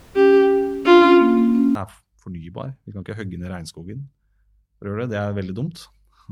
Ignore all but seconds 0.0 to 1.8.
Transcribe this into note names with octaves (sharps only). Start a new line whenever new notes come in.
C#4 G4
D4 F4
C#4
A#3
A#3
C#4